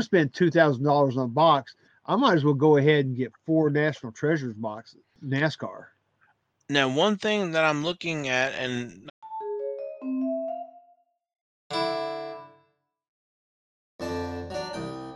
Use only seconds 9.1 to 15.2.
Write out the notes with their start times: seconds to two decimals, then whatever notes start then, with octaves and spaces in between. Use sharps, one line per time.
9.23 A5
9.41 G#4
9.59 C#5
9.79 D#5
10.02 C4
10.21 E5
10.48 F5
11.71 D3 E4
14.00 F2 D3 A5
14.50 F#3 D4
14.73 C2 G5